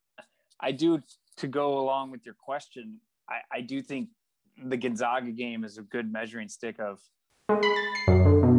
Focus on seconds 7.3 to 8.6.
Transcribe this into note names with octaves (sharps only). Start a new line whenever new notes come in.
G#3
B5
A6
C7
F#2
D3
B2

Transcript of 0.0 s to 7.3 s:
I, do to go along with your question. I, I do think the Gonzaga game is a good measuring stick of,